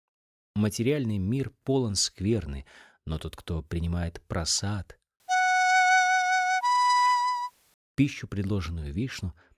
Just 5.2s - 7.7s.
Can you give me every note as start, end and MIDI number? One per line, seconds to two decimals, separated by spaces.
5.29 6.61 78
6.62 7.45 83